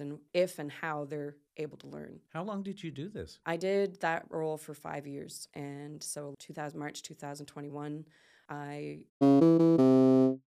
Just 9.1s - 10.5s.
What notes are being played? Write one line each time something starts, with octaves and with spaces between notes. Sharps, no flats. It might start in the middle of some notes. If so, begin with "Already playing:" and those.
C#3
E3
E3
C3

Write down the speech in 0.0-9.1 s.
and if and how they're able to learn. How long did you do this? I did that role for 5 years and so 2000 March 2021 I